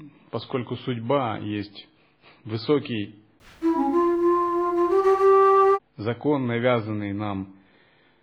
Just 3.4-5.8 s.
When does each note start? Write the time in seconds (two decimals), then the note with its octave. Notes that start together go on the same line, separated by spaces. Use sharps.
3.63 E4
3.77 C#4
3.91 F4
4.19 F4
4.75 F4
4.90 G4
5.04 G4
5.18 G4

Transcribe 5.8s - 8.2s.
закон, навязанный нам